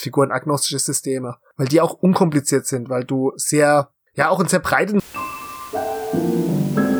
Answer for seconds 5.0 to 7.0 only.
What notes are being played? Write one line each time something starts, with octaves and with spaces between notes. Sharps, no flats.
C6 D6 E7
A4 E5 F#5 G5
E3 F3 A#3 D4
G1
G#1 C4 A4 D5 E6 G#6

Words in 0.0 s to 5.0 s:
figurenagnostische Systeme, weil die auch unkompliziert sind, weil du sehr ja auch einen sehr breiten